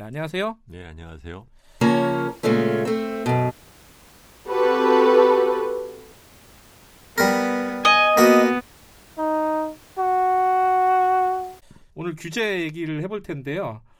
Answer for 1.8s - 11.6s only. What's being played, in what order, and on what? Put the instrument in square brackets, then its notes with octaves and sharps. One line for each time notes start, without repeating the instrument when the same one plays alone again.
[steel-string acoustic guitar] C#3 F3 A#3 C#4 A#4 C#5
A#2 C#3 G#3 A3 C#4
A3 C4
F#2 B2
[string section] C4 F#4 G4 A4 B4
[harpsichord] G3 A#4 [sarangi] B3
[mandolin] D#5 [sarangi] G#5
[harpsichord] A#3 F#4 [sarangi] B3
[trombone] D#4
F#4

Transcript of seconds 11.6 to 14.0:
오늘 규제 얘기를 해볼 텐데요.